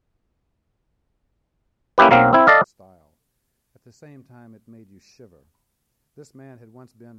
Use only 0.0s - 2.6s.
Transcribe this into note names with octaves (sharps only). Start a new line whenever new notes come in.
A#3 C#4 E4 G4 B4
B1 F#3 A#3 C4 F5
C4 E4
A4 D5 D#5 F5